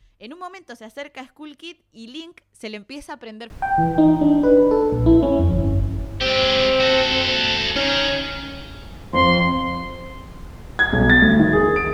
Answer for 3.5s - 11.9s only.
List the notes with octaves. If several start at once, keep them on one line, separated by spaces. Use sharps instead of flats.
G5
E3
D#4
D4
B4
A4
A#1
E4
C#4
F2
G1
G#3 C4 G4
F#4 A4
D#3 C#4
F2 C6
G#6
B1
A6
D2
D#3
G#4
D7